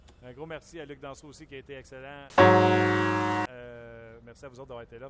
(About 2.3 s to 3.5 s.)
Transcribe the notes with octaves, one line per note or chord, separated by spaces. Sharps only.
G#2 F#3 C#5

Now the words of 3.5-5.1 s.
Euh, merci à vous autres d'avoir été là.